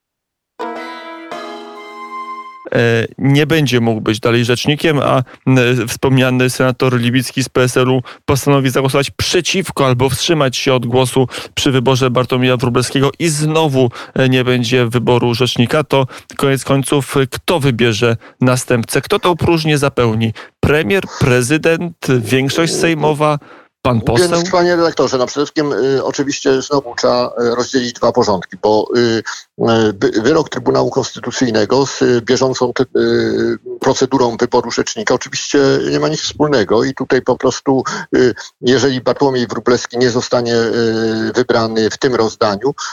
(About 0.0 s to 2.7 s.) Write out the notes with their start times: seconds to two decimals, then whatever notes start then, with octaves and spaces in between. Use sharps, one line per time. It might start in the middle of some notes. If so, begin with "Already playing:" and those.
0.60 A#3 E4 A#4 B4
0.76 A#3 B3 B4 D#5 E5
1.31 A#3 E4 F4 G#4 D#5
1.75 C6